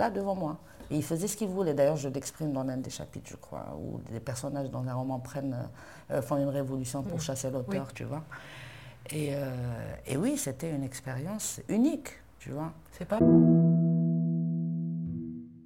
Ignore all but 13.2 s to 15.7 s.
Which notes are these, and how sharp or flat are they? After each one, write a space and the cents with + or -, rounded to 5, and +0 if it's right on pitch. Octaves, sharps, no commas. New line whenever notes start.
E3 +20 B3 -35 E4 +0